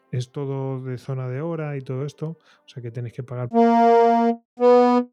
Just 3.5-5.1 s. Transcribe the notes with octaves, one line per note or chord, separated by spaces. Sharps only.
A#3
B3